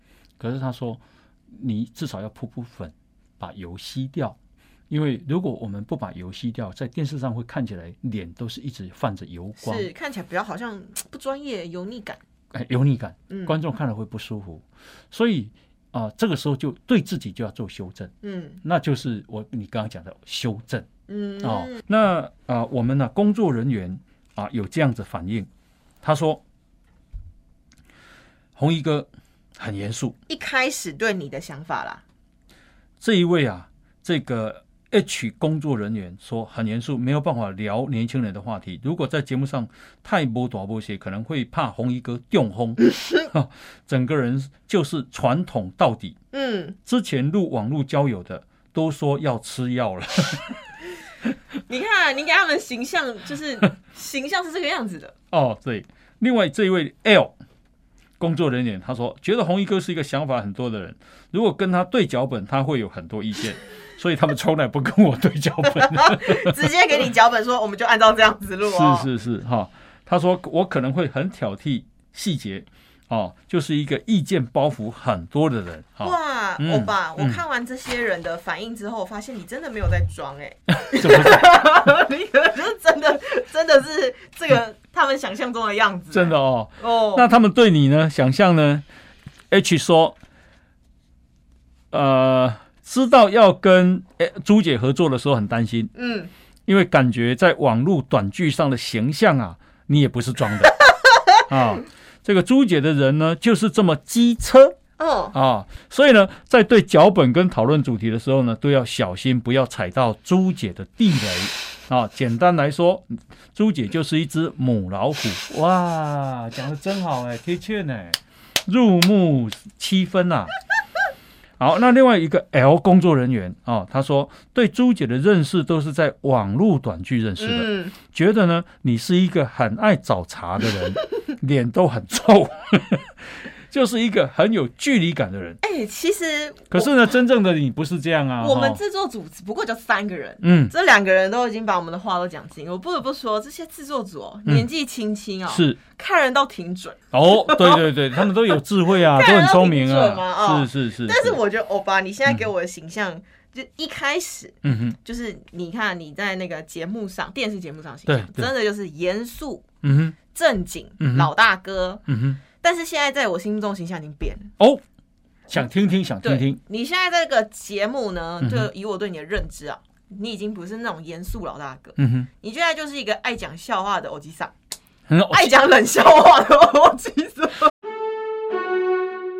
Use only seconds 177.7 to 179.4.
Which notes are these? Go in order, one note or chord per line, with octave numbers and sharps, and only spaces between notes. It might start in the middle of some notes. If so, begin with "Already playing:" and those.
A4
F#4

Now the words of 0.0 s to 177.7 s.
可是他说你至少要铺铺粉，把油吸掉，因为如果我们不把油吸掉，在电视上会看起来脸都是一直泛着油光，是看起来比较好像不专业、油腻感。哎，油腻感，嗯，观众看了会不舒服，所以啊、这个时候就对自己就要做修正，嗯那就是我你刚刚讲的修正嗯哦。那啊、我们呢、工作人员啊有这样子反应，他说红衣哥很严肃。一开始对你的想法啦，这一位啊，这个 H 工作人员说很严肃，没有办法聊年轻人的话题。如果在节目上太波短波些，可能会怕红衣哥中轰，哈整个人就是传统到底。嗯，之前录网络交友的都说要吃药了，你看你给他们形象就是形象是这个样子的， 哦，对。另外这一位 L 工作人员他说，觉得红衣哥是一个想法很多的人，如果跟他对脚本，他会有很多意见，所以他们从来不跟我对脚本。直接给你脚本说，我们就按照这样子录哦。是是是哈，他说我可能会很挑剔细节，哦，就是一个意见包袱很多的人哈，哇，嗯欧巴，我嗯看完这些人的反应之后，我发现你真的没有在装哎、是不是？你可是真的，真的是这个他们想象中的样子，真的哦。哦。那他们对你呢？想象呢？H 说，呃，知道要跟诶朱姐合作的时候很担心，嗯，因为感觉在网络短剧上的形象啊，你也不是装的。啊。这个朱姐的人呢，就是这么机车哦，啊，所以呢，在对脚本跟讨论主题的时候呢，都要小心，不要踩到朱姐的地雷。啊。简单来说，朱姐就是一只母老虎。哇，讲的真好哎，贴切呢，入木七分呐、好，那另外一个 L 工作人员啊，他说对朱姐的认识都是在网络短剧认识的，嗯，觉得呢你是一个很爱找茬的人，脸都很臭，就是一个很有距离感的人。哎、其实可是呢，真正的你不是这样啊。我们哈制作组只不过就三个人。嗯这两个人都已经把我们的话都讲尽，我不得不说，这些制作组哦，嗯年纪轻轻哦，是看人都挺准。哦，对对对，他们都有智慧啊， 都很聪明啊，哦是是是。但是我觉得欧巴，你现在给我的形象，就一开始嗯哼就是你看你在那个节目上，电视节目上形象，真的就是严肃嗯哼正经、嗯老大哥。嗯哼，但是现在在我心目中形象已经变了。哦，想听听想听对听，，你现在这个节目呢就以我对你的认知啊，你已经不是那种严肃老大哥，嗯哼。你现在就是一个爱讲笑话的欧吉桑，很爱讲冷笑话的欧吉桑。